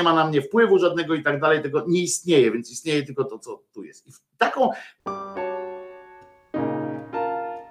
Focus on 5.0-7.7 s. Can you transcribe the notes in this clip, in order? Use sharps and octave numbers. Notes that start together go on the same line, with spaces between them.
G3 D6
F#4 C#5 A5
A#2 C#3 D#4
F4 A#4 A5 A#5